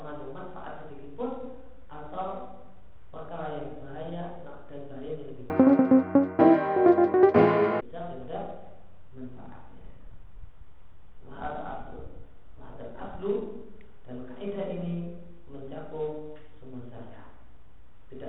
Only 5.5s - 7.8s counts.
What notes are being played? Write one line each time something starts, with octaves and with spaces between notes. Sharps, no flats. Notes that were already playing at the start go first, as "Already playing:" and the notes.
Already playing: F#2 D#3 F#3
C4
C#4
C4
C4
C#4
D#3 G3 C4 D#4 E4
F#4
F4
F4
F#4
G4
A2 E3 G#3 C4 F4 G#4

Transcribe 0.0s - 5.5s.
mengandung manfaat sedikit pun atau perkara yang bahaya dan bahaya yang lebih